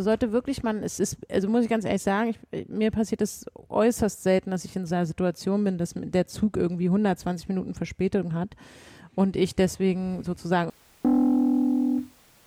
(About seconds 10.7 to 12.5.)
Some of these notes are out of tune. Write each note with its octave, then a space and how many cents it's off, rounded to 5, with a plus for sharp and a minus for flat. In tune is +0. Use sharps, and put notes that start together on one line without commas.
B3 +30 D4 +0